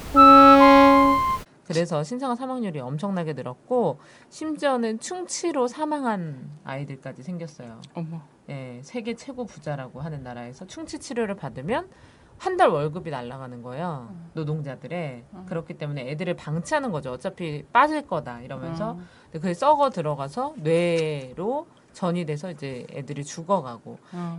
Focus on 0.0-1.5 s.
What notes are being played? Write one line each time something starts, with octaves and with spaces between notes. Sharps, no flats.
C#4 E6
C6